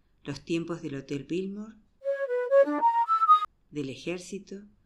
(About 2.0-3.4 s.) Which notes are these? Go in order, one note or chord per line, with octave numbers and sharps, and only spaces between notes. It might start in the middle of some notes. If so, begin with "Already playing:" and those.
C#5
B4
C#5
D4
A#5
E6
D#6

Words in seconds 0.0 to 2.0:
los tiempos del Hotel Billmore,